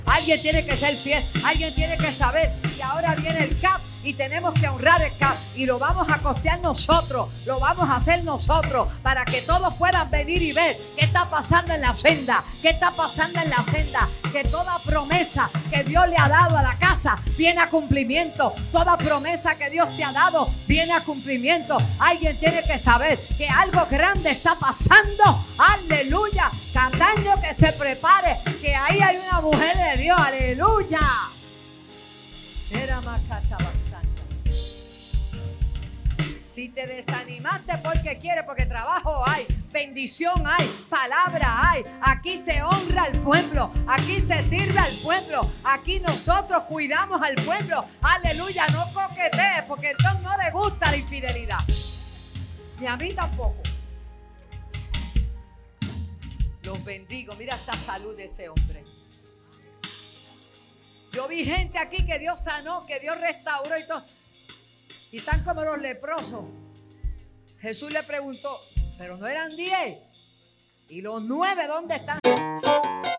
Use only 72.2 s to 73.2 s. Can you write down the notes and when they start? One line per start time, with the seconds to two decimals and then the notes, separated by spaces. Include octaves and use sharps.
72.24 D3 G#3 B3 A4 B4 C#5
72.36 D#3
72.63 C#4 D4 F#4 A#4 C5
72.83 F#2
73.04 C5 F5 F#5